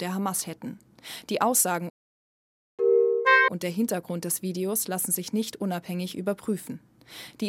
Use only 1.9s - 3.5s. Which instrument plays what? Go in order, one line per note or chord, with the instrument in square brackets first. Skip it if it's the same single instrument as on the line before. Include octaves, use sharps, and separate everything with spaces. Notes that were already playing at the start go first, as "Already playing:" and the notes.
[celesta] G4 A#4
[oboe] C5 [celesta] C6 A#6 C#7